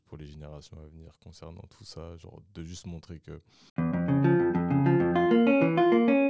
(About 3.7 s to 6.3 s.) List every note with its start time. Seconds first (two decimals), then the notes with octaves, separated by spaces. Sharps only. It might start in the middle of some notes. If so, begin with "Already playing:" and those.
3.78 E2
3.93 F2
4.08 C#3
4.24 F3
4.40 F2
4.55 F2
4.70 C#3
4.86 F3
5.00 F2
5.16 F4
5.31 A#3
5.47 C#4
5.61 E3
5.77 F4
5.92 A#3
6.08 C#4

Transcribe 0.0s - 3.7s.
pour les générations à venir concernant tout ça, genre de juste montrer que